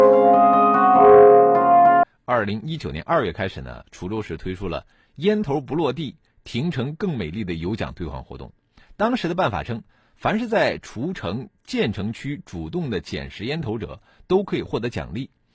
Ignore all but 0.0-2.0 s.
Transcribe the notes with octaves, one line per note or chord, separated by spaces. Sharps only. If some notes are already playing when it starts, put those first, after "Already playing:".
Already playing: C#3 G#3 C4
F5
D#5
D#5
F#4
C#3 F3 A#3
F4
F4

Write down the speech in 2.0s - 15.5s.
二零一九年二月开始呢，滁州市推出了“烟头不落地，亭城更美丽”的有奖兑换活动。当时的办法称，凡是在滁城建成区主动的捡拾烟头者，都可以获得奖励，